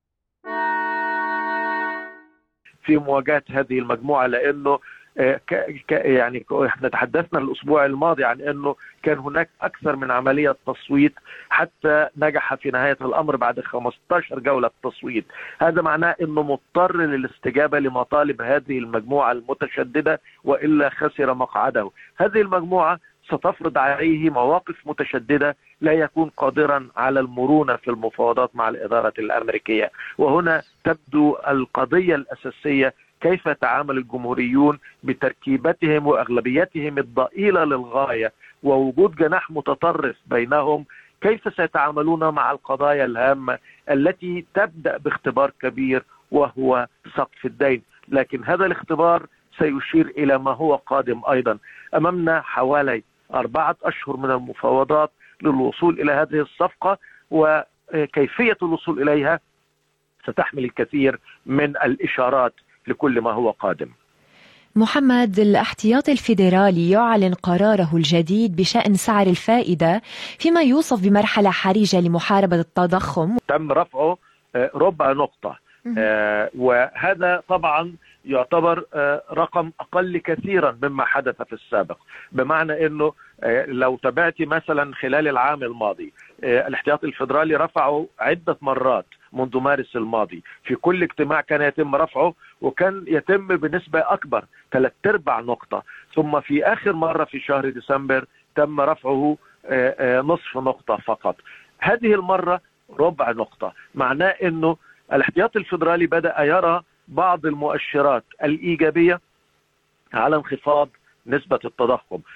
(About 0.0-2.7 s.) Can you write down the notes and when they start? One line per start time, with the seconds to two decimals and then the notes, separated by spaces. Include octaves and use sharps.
0.46 A3 D#4 F#4